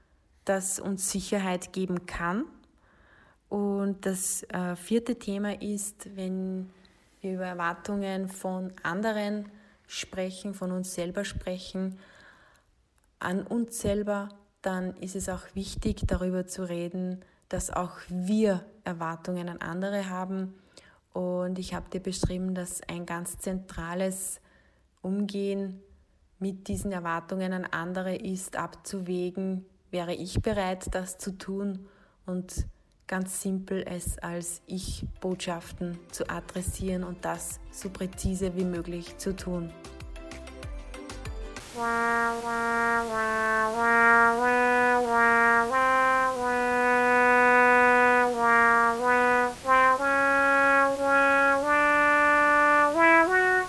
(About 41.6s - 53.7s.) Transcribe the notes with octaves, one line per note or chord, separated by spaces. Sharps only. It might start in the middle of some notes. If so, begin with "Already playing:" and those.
A#3
A#3
A3
A#3
B3
A#3
C4
B3
A#3
B3
C4
C#4
C#4
D4
E4
F#4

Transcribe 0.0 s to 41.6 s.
das uns Sicherheit geben kann. Und das äh, vierte Thema ist, wenn wir über Erwartungen von anderen sprechen, von uns selber sprechen, an uns selber, dann ist es auch wichtig, darüber zu reden, dass auch wir Erwartungen an andere haben. Und ich habe dir beschrieben, dass ein ganz zentrales Umgehen mit diesen Erwartungen an andere ist, abzuwägen, wäre ich bereit, das zu tun und ganz simpel es als Ich-Botschaften zu adressieren und das so präzise wie möglich zu tun.